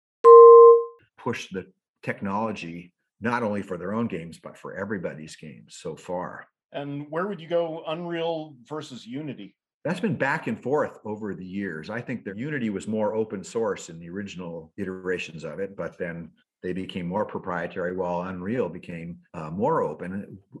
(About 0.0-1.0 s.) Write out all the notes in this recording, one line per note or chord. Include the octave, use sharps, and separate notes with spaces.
A#4 C6